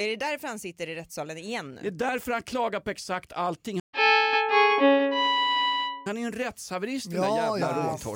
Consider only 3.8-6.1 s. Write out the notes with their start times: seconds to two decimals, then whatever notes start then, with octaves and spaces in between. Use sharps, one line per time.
3.96 A4 G#5
4.49 G#4 C#6
4.80 C#4
5.14 B5